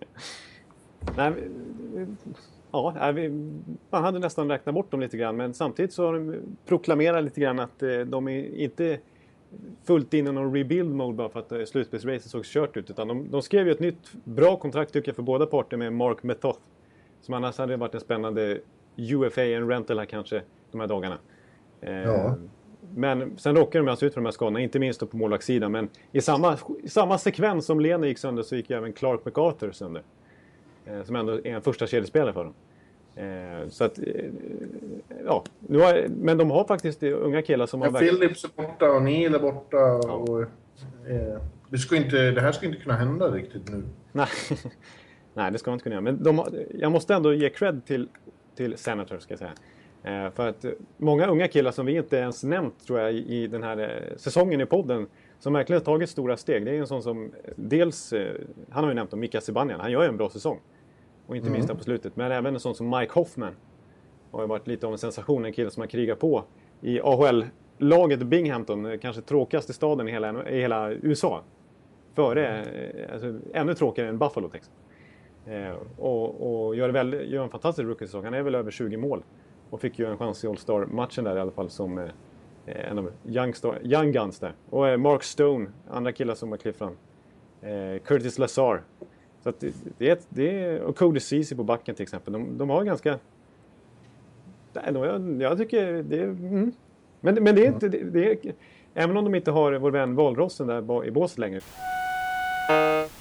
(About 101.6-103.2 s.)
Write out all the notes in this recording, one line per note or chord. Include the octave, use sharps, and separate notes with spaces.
F#5
D#3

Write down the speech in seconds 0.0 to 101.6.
Nej, ja, man hade nästan räknat bort dem lite grann men samtidigt så har de proklamerat lite grann att eh, de är inte fullt in i någon rebuild mode bara för att eh, slutspelsracet såg kört ut. Utan de, de, skrev ju ett nytt bra kontrakt tycker jag för båda parter med Mark Metoth. Som annars hade varit en spännande UFA, en rental här kanske, de här dagarna. Eh, ja. Men sen råkade de alltså ut för de här skadorna, inte minst på målvaktssidan. Men i samma, i samma sekvens som Lena gick sönder så gick även Clark MacArthur sönder. Eh, som ändå är en första kedjespelare för dem. Eh, så att, eh, ja. Nu har, men de har faktiskt unga killar som ja, har... Philips är borta och Neil är borta. Ja. Och, eh, det, ska inte, det här ska inte kunna hända riktigt nu. Nej, Nej det ska man inte kunna göra. Men de, jag måste ändå ge cred till, till Senator, ska jag säga. Eh, för att många unga killar som vi inte ens nämnt, tror jag, i, den här eh, säsongen i podden, som verkligen har tagit stora steg. Det är en sån som, dels, eh, han har ju nämnt om Mika Zibanejad, han gör ju en bra säsong. Och inte mm. minst där på slutet. Men även en sån som Mike Hoffman. Har ju varit lite av en sensation, en kille som har krigat på i AHL-laget Binghamton, kanske tråkigaste staden i hela, i hela USA. Före, alltså, ännu tråkigare än Buffalo Texas. Eh, och, och gör, väl, gör en fantastisk rookie-säsong. Han är väl över 20 mål. Och fick ju en chans i All-Star-matchen där i alla fall som eh, Eh, en av young, young Guns där. Och eh, Mark Stone, andra killar som har klivit fram. Eh, Curtis Lazar. Så att det, det, är, det är, och Cody Ceesay på backen till exempel. De, de har ganska... Jag, jag tycker det är... Mm. Men, men det är inte... Det, det är, även om de inte har vår vän Valrossen där i båset längre.